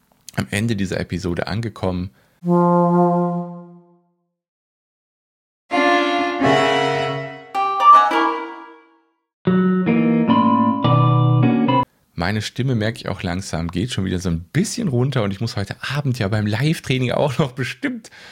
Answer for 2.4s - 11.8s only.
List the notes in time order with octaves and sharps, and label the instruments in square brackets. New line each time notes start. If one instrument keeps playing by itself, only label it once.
[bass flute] F3
[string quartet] C#4 D4 F4 F5
C#3 C#4 A#4 E5 F#5
[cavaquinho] G4
D5 A#5 D6
D#5 E5 F#5 G#5
E4 A#4 C#6
[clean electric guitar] F#3
E3 A#3 D#4
A2 A#3 C#4 D5 B5 C6
B2 D#3 B3 D5
A#3 C#4 D4 F#4
C3 B3 C5 B5